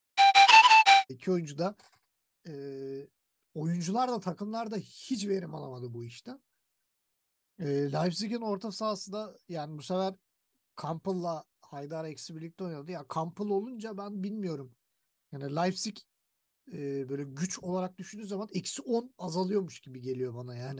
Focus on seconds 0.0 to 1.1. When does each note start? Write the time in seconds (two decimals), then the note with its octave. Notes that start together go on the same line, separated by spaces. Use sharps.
0.18 G5
0.35 G5
0.48 B5
0.52 A5
0.63 B5
0.69 A5
0.86 G5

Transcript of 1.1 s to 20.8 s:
iki oyuncu da e, oyuncular da takımlar da hiç verim alamadı bu işten. E, Leipzig'in orta sahası da yani bu sefer Campbell'la Haydar eksi birlikte oynadı. Ya Campbell olunca ben bilmiyorum. Yani Leipzig e, böyle güç olarak düşündüğü zaman eksi 10 azalıyormuş gibi geliyor bana yani.